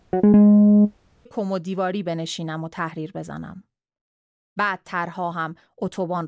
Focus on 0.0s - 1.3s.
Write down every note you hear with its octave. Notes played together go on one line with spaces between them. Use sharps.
F#3
G#3
G#3